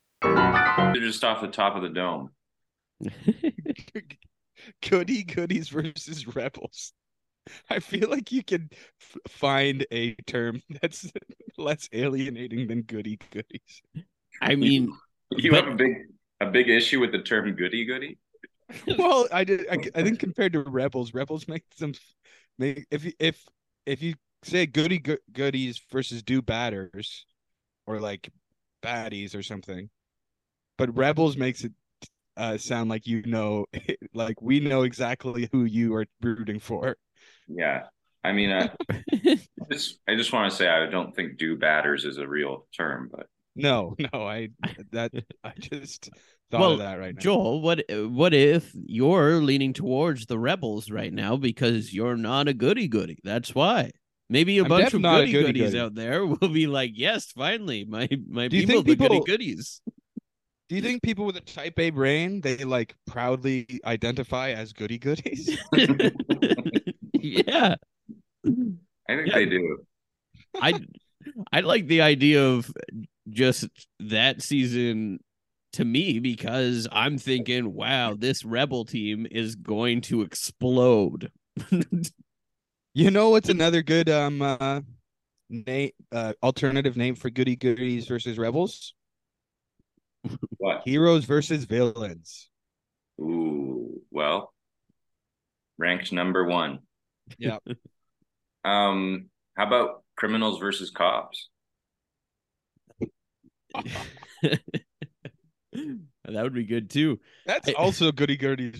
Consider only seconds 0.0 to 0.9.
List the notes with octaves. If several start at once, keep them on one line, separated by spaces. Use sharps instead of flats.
A1 G3 A#3 C#6 E6 C#7
B1 F#2 F#4 A5 B5 F6
F#5 D6 D#6 F#6 A6 D7
A5 C6 D#6 B6
F#1 F#3 F5 G7